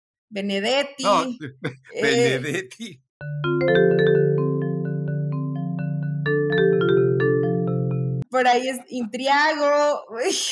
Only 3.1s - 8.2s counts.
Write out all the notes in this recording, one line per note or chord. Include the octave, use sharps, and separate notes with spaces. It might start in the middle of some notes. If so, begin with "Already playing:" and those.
D3
C4 F4
C5
F3 A4
G4
D3
A4
G4
D3
C4
F3
D3
D3
C4
F3
D3
D3
D4 A4
F3 A4
G4
C3
F4
G4
C3
D4 A4
F3
C3
C3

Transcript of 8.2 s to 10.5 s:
por ahí es Intriago.